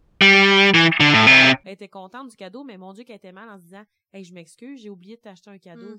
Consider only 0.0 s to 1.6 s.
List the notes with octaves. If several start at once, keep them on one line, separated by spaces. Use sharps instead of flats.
G3
E3
D3
A2
C3